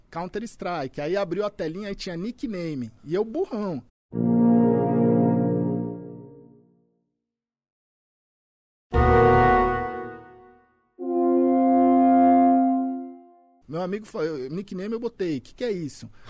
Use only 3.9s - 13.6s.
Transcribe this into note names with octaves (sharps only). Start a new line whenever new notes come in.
A#1 C#3 A#3
D#1 D2 A2 A#3 B3 F#4 A#4
C4 F4